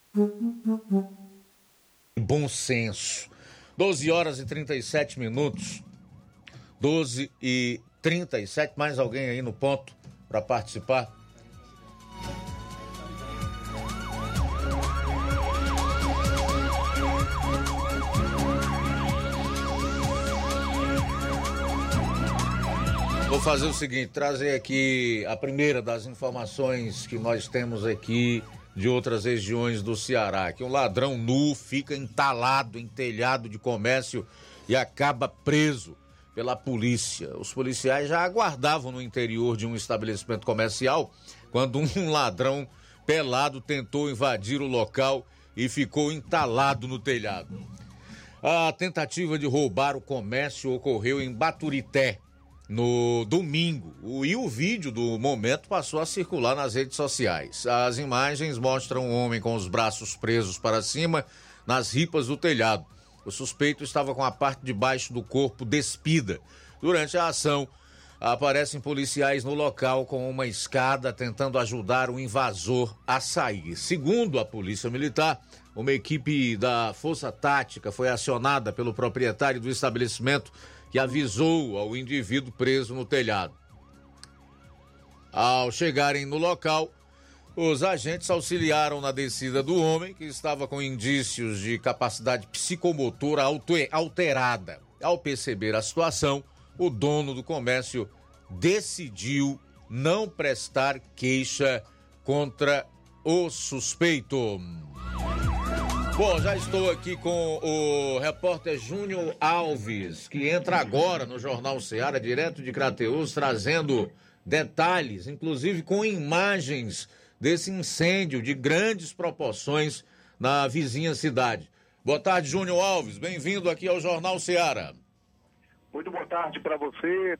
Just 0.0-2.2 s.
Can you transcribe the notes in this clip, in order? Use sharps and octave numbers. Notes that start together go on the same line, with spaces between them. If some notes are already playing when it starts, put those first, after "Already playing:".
G#3
A#3
A3
G3